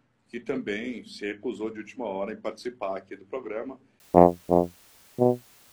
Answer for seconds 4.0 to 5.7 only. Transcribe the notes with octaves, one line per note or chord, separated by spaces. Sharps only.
F2
F2
B2